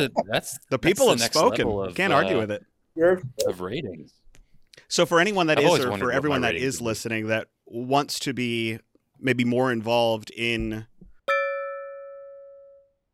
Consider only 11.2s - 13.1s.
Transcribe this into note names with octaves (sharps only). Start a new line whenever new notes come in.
C#5 E6 A6 D7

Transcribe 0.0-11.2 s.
That's, a, that's the people that's have the spoken. of, Can't argue uh, with it. of ratings. So for anyone that I've is, or for everyone my that ratings is would be. listening that wants to be maybe more involved in